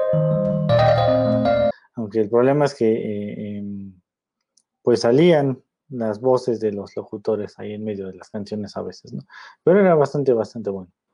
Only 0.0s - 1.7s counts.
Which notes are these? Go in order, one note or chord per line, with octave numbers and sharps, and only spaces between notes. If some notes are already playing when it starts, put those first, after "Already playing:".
Already playing: C5 D#5
D#3
G3
D#3
A#2 D5 F5
D#5 G5
A#2 D5 F5
C5 D#5
C4
A3
A#3 D5 F5